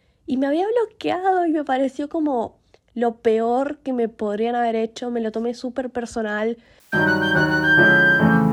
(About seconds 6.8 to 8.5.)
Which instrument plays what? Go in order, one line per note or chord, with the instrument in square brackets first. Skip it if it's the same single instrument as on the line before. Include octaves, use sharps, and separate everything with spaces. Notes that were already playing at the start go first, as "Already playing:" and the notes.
[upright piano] G2 D#3 F#3 [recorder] G6
[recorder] F#6
G6
[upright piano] D#2 D#3 F#3 [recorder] F#6
[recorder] F#6
G6
[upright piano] D3 F3 G#3 C#4 E4
F2 C#3 E3 A3